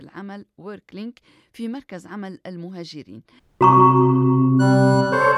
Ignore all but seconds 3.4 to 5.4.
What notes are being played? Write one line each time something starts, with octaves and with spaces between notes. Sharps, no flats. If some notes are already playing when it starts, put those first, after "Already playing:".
C3 F#4 A#5 C#6
G3 F#6
A4 C5 C#5